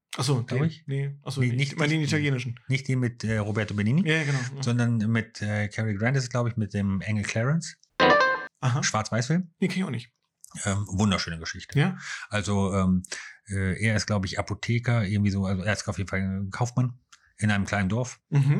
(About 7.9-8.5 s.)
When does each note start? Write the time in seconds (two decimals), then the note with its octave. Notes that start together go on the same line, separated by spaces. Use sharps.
8.00 F2 D#3 B3 C5
8.10 D5
8.20 C5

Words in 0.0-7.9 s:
Achso, Glaub nee, ich? nee. Achso, Nee, nicht- meine den italienischen. Nicht den mit äh, Roberto Benini, Ja, genau. Ja. sondern mit äh, Cary Grant ist es, glaube ich, mit dem Engel Clarence.